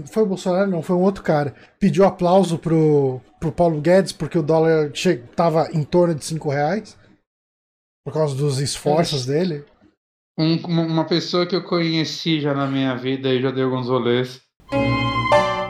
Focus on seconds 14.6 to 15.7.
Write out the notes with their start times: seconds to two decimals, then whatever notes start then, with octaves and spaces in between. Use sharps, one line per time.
14.72 B1 A#2 C#4 C6
15.32 F#3 D5 G5 A5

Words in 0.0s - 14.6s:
Foi o Bolsonaro? Não, foi um outro cara. Pediu aplauso pro, pro Paulo Guedes porque o dólar che... tava em torno de 5 reais. Por causa dos esforços dele. Um- uma- pessoa que eu conheci já na minha vida e já dei alguns rolês.